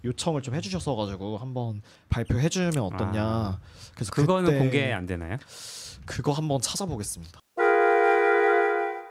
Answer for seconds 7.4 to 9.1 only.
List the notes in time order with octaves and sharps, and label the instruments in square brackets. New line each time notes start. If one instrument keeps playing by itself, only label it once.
[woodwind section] F4 G#4 A#4 B4 F5 G5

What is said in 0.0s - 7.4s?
요청을 좀 해주셨어 가지고 한번 발표해 주면 어떠냐. 아. 그래서 그거는 그때 공개 안 되나요? 그거 한번 찾아보겠습니다.